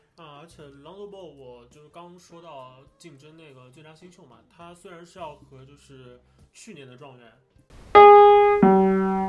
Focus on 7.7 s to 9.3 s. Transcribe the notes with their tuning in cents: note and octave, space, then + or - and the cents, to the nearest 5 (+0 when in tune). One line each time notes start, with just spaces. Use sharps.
G#4 -20
G3 -40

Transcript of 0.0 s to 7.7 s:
啊，而且 Lonzo Ball，我就是刚说到竞争那个最佳新秀嘛，他虽然是要和就是 去年的状元